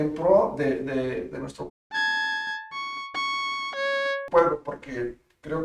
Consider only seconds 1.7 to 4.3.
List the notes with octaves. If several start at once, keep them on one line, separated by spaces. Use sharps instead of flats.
A5 G#6
C#6
C#6
C#5